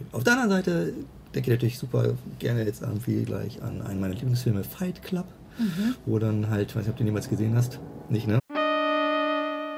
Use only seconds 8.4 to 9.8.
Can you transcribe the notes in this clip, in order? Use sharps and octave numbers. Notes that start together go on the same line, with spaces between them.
D4 D#5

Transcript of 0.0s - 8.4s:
Auf der anderen Seite denke ich natürlich super gerne jetzt irgendwie gleich an einen meiner Lieblingsfilme, Fight Club, wo dann halt, ich weiß nicht, ob du den jemals gesehen hast, nicht, ne?